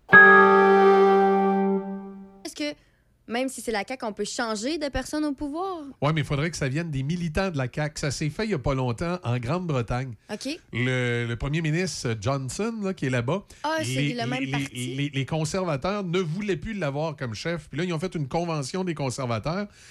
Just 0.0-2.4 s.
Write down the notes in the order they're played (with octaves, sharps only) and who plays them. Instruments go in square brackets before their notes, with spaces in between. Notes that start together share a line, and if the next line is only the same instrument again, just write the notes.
[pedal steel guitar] G3 A4 D#6 [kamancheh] G4 [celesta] G#6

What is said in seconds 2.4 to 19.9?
Est-ce que, même si c'est la CAQ, on peut changer de personne au pouvoir? Oui, mais il faudrait que ça vienne des militants de la CAQ. Ça s'est fait il n'y a pas longtemps en Grande-Bretagne. OK. Le, le premier ministre Johnson, là, qui est là-bas, Ah, c'est le même les- parti. les- les conservateurs ne voulaient plus l'avoir comme chef. Puis là, ils ont fait une convention des conservateurs